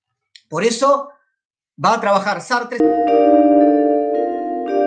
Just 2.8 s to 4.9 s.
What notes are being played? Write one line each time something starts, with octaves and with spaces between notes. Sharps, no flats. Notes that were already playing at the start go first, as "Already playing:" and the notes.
Already playing: D#4 A#4 F5
D4 G4 D5 F5
D#4 A4 D5 F5
C4 F4 A#4 F5
D4 G4 D5 F5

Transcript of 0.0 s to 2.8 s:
por eso va a trabajar Sartre